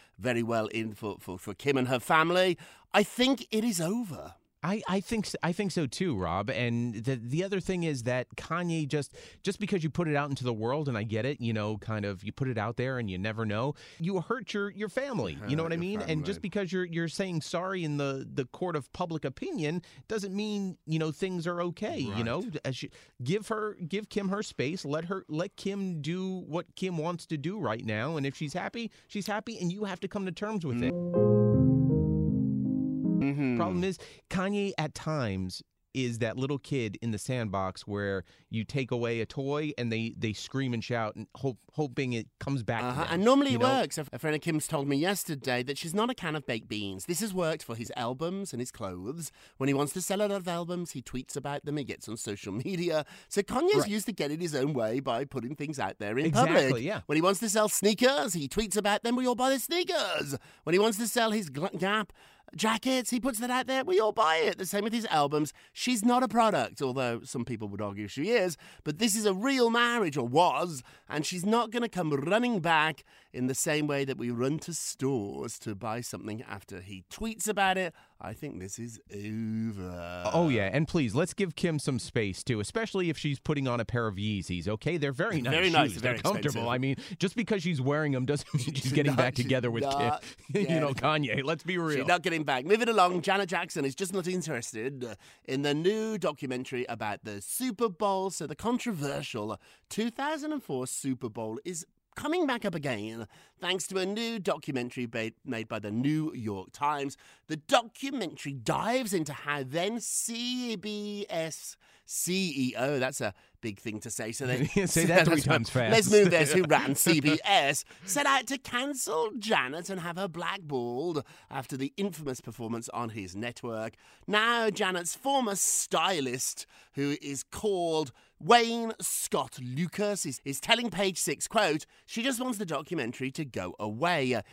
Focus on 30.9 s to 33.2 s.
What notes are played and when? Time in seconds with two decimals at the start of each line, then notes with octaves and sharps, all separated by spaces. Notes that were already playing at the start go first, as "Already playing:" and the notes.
Already playing: F3 F4 C5
31.14 A#2 G#3 F4 G#4 C5
31.52 F2 C3 D#3 C4
31.89 D#2 D#3 G#3 D#4 A#4
32.27 F2 C3 G#3 C4
32.65 D#3 C4 D#4
33.03 F3 G#3 D#4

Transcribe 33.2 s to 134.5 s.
Mm-hmm. Problem is, Kanye at times is that little kid in the sandbox where you take away a toy and they they scream and shout and hope hoping it comes back. Uh-huh. them, And normally it know? works. A friend of Kim's told me yesterday that she's not a can of baked beans. This has worked for his albums and his clothes. When he wants to sell a lot of albums, he tweets about them, he gets on social media. So Kanye's Right. used to get it his own way by putting things out there in Exactly, public. yeah. When he wants to sell sneakers, he tweets about them, we all buy the sneakers. When he wants to sell his Gla- Gap jackets, he puts that out there, we all buy it. The same with his albums. She's not a product, although some people would argue she is, but this is a real marriage, or was, and she's not going to come running back in the same way that we run to stores to buy something after he tweets about it. I think this is over. Oh yeah, and please let's give Kim some space too, especially if she's putting on a pair of Yeezys. Okay, they're very nice. Very shoes. very they're comfortable. expensive. I mean, just because she's wearing them doesn't mean she's getting not- back together with Kim. you know, Kanye. Let's be real. She's not getting back. Moving along, Janet Jackson is just not interested in the new documentary about the Super Bowl. So the controversial 2004 Super Bowl is coming back up again thanks to a new documentary ba- made by the New York Times. The documentary dives into how then CBS CEO, that's a big thing to say. So they Say that three times fast. Let's move there. Who ran CBS set out to cancel Janet and have her blackballed after the infamous performance on his network. Now, Janet's former stylist, who is called Wayne Scott Lucas, is, is telling Page Six, "quote She just wants the documentary to go away.